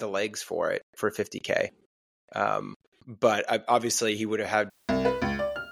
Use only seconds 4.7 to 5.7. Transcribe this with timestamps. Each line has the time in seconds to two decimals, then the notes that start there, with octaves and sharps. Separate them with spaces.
4.89 C2
5.05 B4
5.22 C#2
5.39 D5
5.56 F6